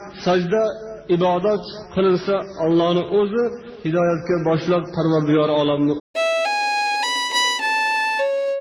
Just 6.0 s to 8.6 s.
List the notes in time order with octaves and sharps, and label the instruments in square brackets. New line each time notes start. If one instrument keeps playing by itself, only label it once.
[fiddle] E5
G#5
B5
B5
A5
C#5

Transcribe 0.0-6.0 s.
sajda ibodat qilinsa ollohni o'zi hidoyatga boshlab parvardigor olamni